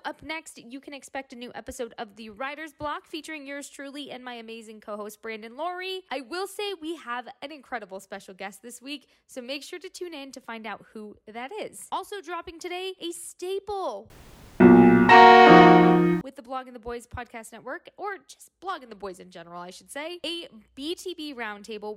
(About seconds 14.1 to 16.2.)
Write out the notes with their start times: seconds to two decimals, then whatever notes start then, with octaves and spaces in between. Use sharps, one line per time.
14.60 B1 A#2
15.09 A#3 F#4 A#5 A#6 E7
15.46 F3 D#4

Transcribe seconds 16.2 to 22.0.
with the Blogging the Boys podcast network, or just Blogging the Boys in general, I should say, a BTB roundtable